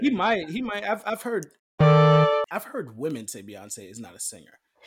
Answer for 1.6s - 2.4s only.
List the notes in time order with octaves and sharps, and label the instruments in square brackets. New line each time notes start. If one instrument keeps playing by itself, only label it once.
[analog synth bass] D#3 [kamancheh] A4 D5